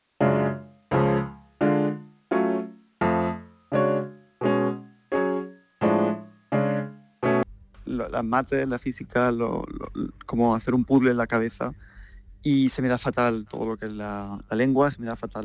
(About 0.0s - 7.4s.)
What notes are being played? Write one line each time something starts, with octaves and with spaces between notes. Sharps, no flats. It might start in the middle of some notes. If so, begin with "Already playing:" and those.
F#2 C#3 G#3 D4 F4
C#2 C#3 F3 G#3
D3 G#3 D4 F4
F#3 A3 C#4 F4
F2 F3 A3
C#3 G#3 D4 F#4 C#5
B2 G#3 C#4
F#3 C#4 G#4 C#5
A2 F3 G#3 D4
C#3 G#3 D4 G#4
B2 A3 C#4